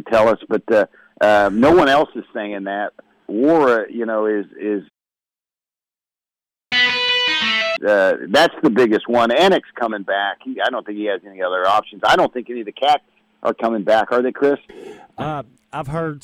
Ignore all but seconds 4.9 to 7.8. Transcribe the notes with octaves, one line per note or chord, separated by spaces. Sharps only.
B3
B4
B4
D#4
A3
E5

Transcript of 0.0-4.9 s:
tell us. But uh, uh, no one else is saying that. Nwora, you know, is is